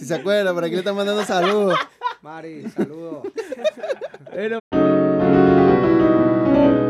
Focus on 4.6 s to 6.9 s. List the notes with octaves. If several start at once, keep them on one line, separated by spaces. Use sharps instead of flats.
C#3 F#3 A3 D#4
C#3 F#3 A3 F4
F#4
F4
G4
B2 G3 F#4
E4
D#4
B2 G3
C#4
D4
B2 G#3 D#4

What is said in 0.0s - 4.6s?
se acuerda, por aquí le están mandando saludos. Mari, saludos. Pero,